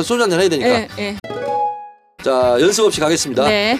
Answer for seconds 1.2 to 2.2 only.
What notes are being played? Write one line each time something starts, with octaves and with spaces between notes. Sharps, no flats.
E5
G#4
B4
C#5
G#5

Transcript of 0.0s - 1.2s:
소주 한잔 해야 되니까. 예, 예.